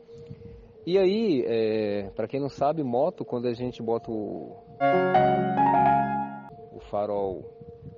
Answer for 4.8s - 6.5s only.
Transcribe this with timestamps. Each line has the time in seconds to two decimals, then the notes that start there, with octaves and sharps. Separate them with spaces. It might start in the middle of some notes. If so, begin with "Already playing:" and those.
Already playing: C#3 C#5 F5
4.93 F#3
5.14 C#2 D#5 F#5
5.36 F#3
5.57 C#3 G#5
5.66 A#5
5.74 F5 G#5
5.78 C#2
5.86 F5 G#5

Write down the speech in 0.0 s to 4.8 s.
E aí, é, para quem não sabe, moto, quando a gente bota o,